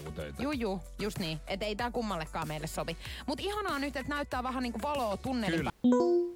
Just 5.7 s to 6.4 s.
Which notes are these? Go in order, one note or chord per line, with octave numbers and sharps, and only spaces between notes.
B3
B4
F4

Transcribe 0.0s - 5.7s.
kuin töitä. Juu, juu, just niin. Että ei tää kummallekaan meille sovi. Mutta ihanaa nyt, että näyttää vähän niinku valoa tunnelin Kyllä.